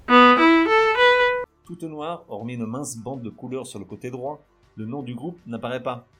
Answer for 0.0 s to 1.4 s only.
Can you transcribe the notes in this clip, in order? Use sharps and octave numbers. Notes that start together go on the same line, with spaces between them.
B3
E4
A4
B4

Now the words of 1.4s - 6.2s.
Toute noire, hormis une mince bande de couleur sur le côté droit, le nom du groupe n'apparaît pas.